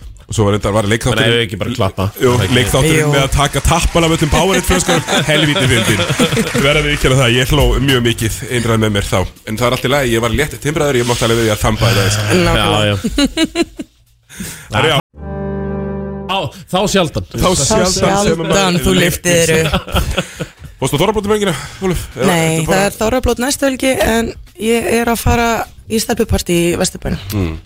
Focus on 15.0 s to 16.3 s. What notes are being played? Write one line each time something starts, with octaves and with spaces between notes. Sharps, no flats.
D2 G3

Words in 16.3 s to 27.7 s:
Þá, þá sjaldan. Þá sjaldan að þú liftir þér upp. Fórstu á Þorrablótum engina, Nei, það er þárablót næstu helgi En ég er að fara í stelpuparti í Vesturbænum.